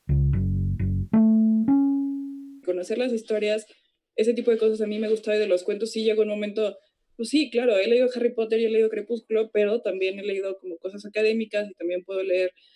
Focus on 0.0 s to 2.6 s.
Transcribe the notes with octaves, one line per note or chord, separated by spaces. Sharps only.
C#2
F#1
F#1
A3
C#4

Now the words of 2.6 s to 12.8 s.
conocer las historias, ese tipo de cosas a mí me gustaba y de los cuentos sí llegó un momento pues sí, claro, he leído Harry Potter y he leído Crepúsculo, pero también he leído como cosas académicas y también puedo leer